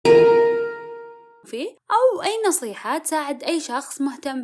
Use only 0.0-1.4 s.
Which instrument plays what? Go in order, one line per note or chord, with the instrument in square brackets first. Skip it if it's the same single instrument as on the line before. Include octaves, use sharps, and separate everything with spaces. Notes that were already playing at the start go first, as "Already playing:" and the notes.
[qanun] A#4